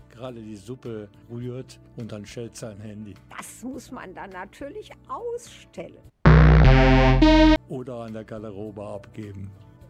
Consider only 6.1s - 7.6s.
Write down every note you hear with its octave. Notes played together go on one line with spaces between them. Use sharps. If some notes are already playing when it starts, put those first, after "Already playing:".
B1 D#3
F1 C3
D#4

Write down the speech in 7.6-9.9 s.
Oder an der Garderobe abgeben.